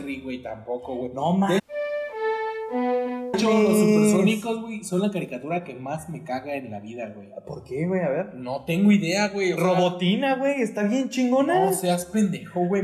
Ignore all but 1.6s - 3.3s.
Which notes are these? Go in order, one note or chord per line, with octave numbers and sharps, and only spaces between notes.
D5
A4
B3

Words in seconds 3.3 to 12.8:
hecho, los supersónicos, güey, son la caricatura que más me caga en la vida, güey. ¿Por qué, güey? A ver. No tengo idea, güey. Robotina, güey, está bien chingona. No seas pendejo, güey.